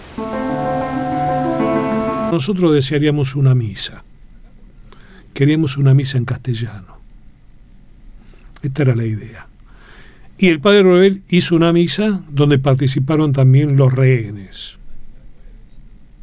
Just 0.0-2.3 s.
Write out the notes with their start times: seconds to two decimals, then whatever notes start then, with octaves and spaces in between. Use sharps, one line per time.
0.18 A3
0.33 C4
0.49 D3
0.65 C4
0.81 C4
0.96 D3
1.12 D3
1.29 C4
1.44 E4
1.60 A3
1.76 A3
1.92 A3
2.08 A3